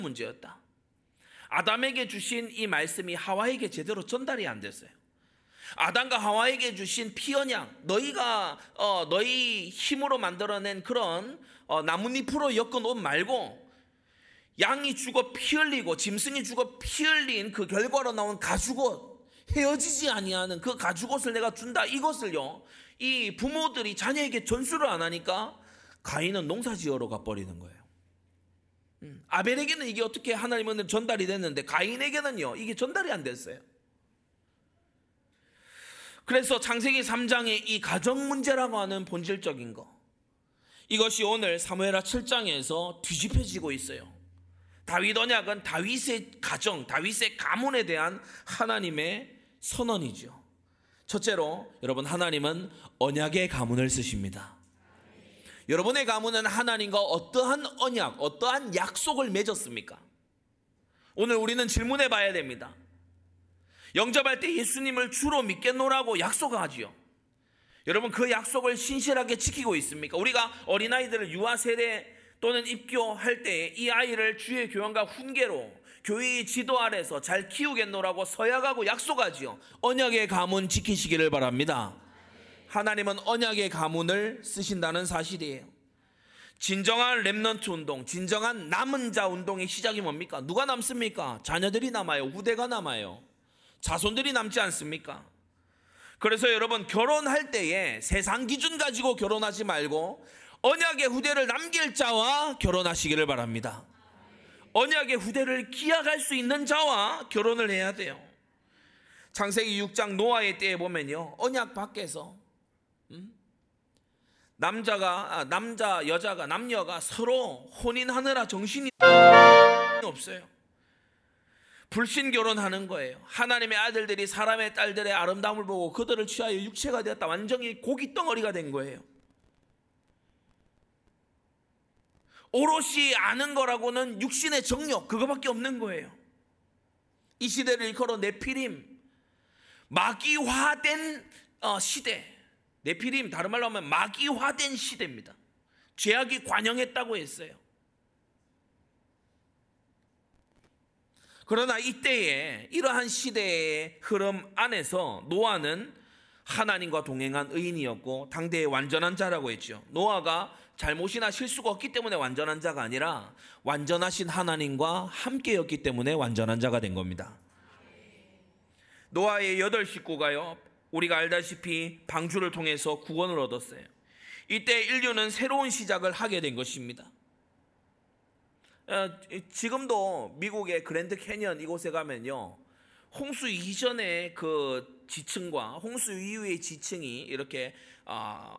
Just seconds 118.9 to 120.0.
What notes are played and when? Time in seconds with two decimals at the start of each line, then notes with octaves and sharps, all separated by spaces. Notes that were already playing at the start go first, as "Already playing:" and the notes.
119.00 C3 F3 A#3 C5 F5
119.31 A#4 D5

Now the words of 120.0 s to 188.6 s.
없어요. 불신 결혼하는 거예요. 하나님의 아들들이 사람의 딸들의 아름다움을 보고 그들을 취하여 육체가 되었다. 완전히 고기 덩어리가 된 거예요. 오롯이 아는 거라고는 육신의 정력 그거밖에 없는 거예요. 이 시대를 일컬어 네피림 마귀화된 어, 시대. 네피림 다른 말로 하면 마귀화된 시대입니다. 죄악이 관영했다고 했어요. 그러나 이때에 이러한 시대의 흐름 안에서 노아는 하나님과 동행한 의인이었고 당대의 완전한 자라고 했죠. 노아가 잘못이나 실수가 없기 때문에 완전한 자가 아니라 완전하신 하나님과 함께였기 때문에 완전한 자가 된 겁니다. 노아의 여덟 식구가요. 우리가 알다시피 방주를 통해서 구원을 얻었어요. 이때 인류는 새로운 시작을 하게 된 것입니다. 어, 지금도 미국의 그랜드 캐년 이곳에 가면요. 홍수 이전의 그 지층과 홍수 이후의 지층이 이렇게 아,